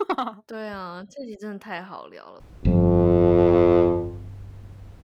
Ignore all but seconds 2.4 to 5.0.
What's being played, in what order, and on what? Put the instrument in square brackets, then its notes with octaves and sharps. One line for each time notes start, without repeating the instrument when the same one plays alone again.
[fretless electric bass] G1 F3 [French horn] F2